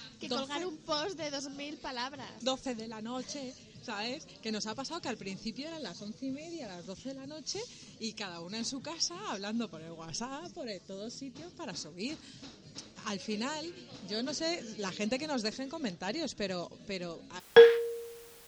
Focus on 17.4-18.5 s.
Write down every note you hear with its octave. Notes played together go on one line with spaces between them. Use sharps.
A#4